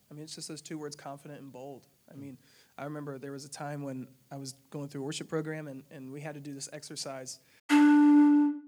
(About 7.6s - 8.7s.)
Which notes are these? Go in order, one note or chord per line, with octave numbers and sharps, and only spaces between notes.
D4